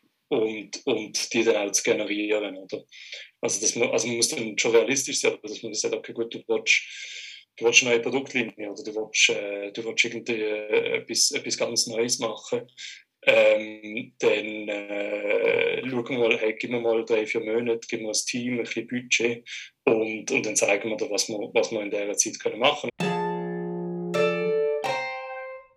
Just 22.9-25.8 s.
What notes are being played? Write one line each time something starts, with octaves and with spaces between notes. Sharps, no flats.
F3 G#4 A5
A4 D5
C5 G5 A#5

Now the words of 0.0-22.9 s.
und, und die dann auch zu generieren. Oder? Also, dass man, also man muss dann schon realistisch sein, aber dass man sagt, okay, gut, du willst, du willst eine neue Produktlinie oder du willst, äh, du willst irgendwie äh, etwas, etwas ganz Neues machen ähm, dann äh, schauen wir mal, hey, gib mir mal drei, vier Monate, gib mir ein Team, ein bisschen Budget und, und dann zeigen wir dir, was wir, was wir in dieser Zeit können machen.